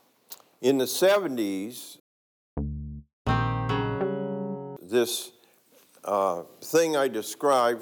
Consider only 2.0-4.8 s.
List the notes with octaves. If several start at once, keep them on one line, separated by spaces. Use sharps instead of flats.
D2
A#1 D#3 C4 G4
C#3 F#3
G3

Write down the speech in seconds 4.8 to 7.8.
this uh, thing I described